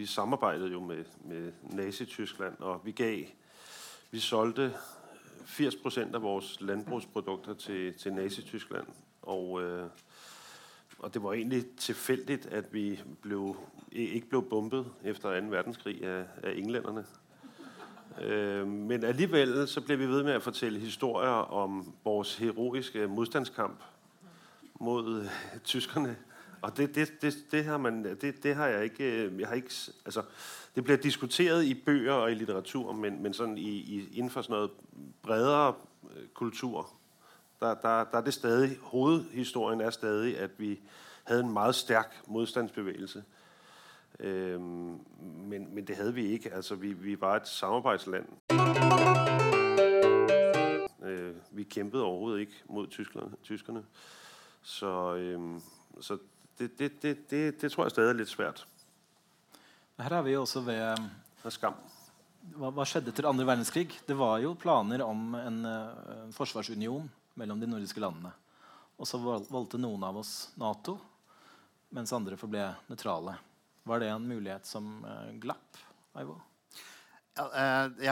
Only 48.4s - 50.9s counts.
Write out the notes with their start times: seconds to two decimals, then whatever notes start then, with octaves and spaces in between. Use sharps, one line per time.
48.50 C3 E4
48.58 F#4
48.66 E4
48.74 C3 F#4
48.82 E4
48.91 F#4
48.97 E4
49.01 C3
49.06 F#4
49.15 E4
49.26 C3
49.39 A4
49.52 A2 G4
49.77 G3
50.02 A2
50.28 G3
50.54 D#3 G4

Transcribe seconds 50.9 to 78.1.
Øh, vi kæmpede overhovedet ikke mod tyskerne. tyskerne. Så, øhm, så det, det, det, det, det tror jeg stadig er litt svært. Her er vi også ved skam. Hva, hva skjedde etter andre verdenskrig? Det var jo planer om en en forsvarsunion mellom de nordiske landene. Og så valgte noen av oss Nato, mens andre forble nøytrale. Var det en mulighet som uh, glapp, Aivo? Ja, uh, jeg